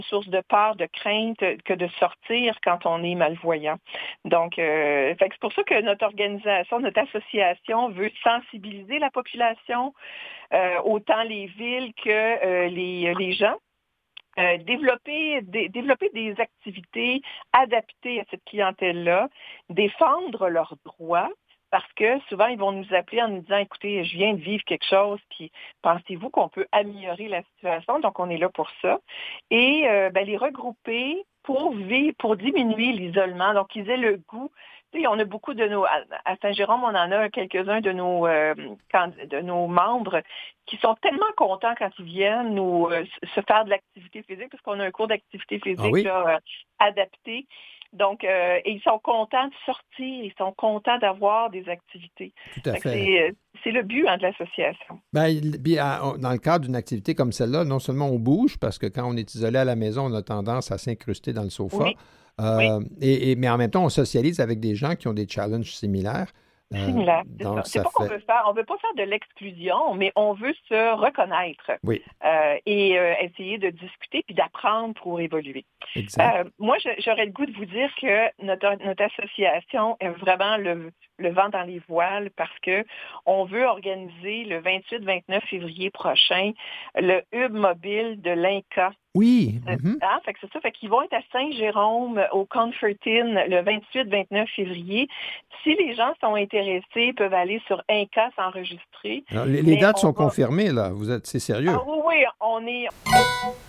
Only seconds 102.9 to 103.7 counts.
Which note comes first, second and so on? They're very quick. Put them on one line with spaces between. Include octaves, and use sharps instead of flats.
C6 B5 F#5 B4